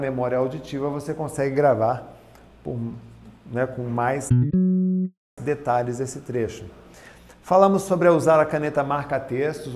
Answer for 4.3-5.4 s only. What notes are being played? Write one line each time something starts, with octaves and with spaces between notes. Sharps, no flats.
B2
D3
F#3